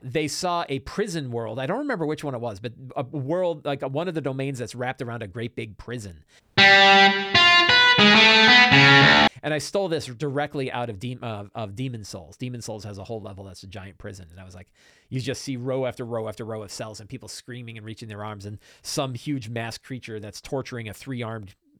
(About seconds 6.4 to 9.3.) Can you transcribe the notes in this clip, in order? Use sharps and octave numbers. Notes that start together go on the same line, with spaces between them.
G3
F4
B4
G#3
A3
B3
C#3
D2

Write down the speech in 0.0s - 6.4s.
They saw a prison world. I don't remember which one it was, but a world like one of the domains that's wrapped around a great big prison.